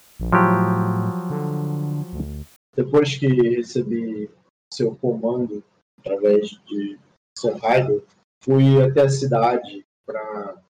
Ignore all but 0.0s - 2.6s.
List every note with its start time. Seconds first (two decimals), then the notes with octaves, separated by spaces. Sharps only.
0.20 A#1
0.32 A2 F3 F#3 G4
1.30 D3
2.13 D2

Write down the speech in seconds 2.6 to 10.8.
depois que recebi seu comando através de seu raio, fui até a cidade para